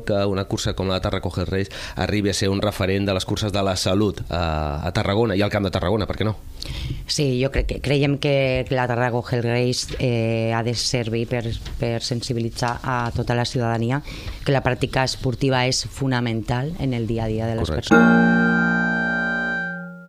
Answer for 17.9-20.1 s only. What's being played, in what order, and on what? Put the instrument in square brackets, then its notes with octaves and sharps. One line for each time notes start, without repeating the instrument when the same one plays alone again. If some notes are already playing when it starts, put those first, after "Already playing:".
[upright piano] A#1 [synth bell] F3 C#5 F6 [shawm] G5